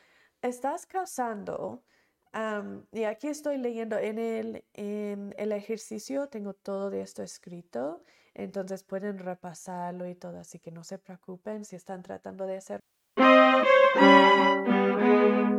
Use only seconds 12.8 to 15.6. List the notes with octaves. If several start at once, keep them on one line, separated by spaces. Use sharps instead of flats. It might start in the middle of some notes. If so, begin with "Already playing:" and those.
C4 D#5
C5 C#5
G3 C#4 B5
G3 B3
G#3 B3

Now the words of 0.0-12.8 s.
estás causando, y aquí estoy leyendo en el, ejercicio, tengo todo esto escrito, entonces pueden repasarlo y todo, así que no se preocupen, si están tratando de hacer